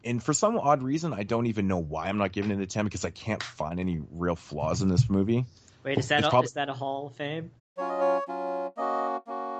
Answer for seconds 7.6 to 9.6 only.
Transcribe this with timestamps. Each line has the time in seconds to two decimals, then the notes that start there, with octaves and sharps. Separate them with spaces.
7.77 F#3 C#4 F4 C#5
7.89 D#5
8.01 C#5
8.28 F#3 C#4 F4
8.77 A#3 C#4 F#4 D#5
9.27 A#3 C#4 F#4